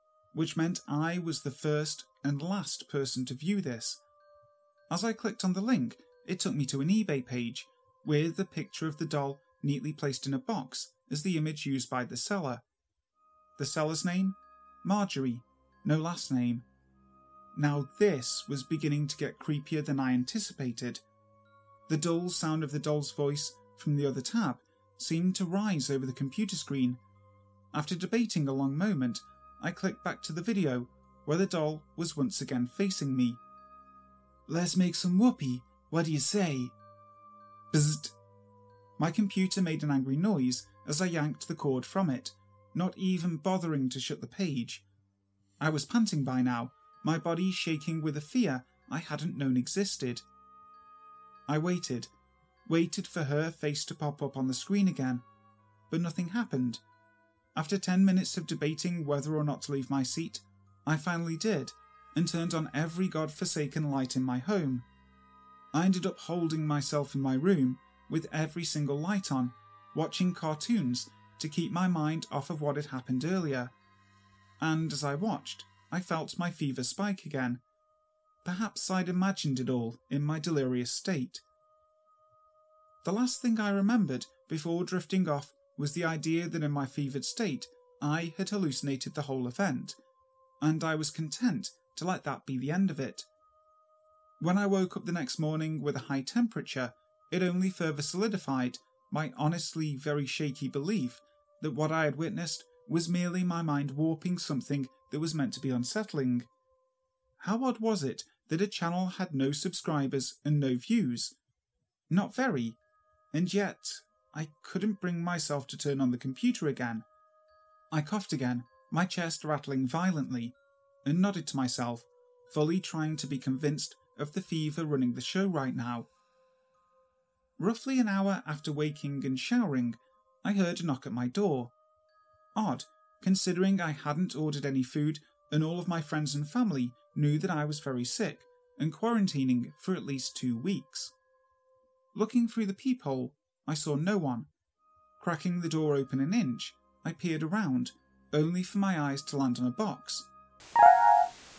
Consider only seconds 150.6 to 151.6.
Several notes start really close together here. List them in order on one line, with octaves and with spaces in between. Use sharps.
A#5 G#5 F5 F#5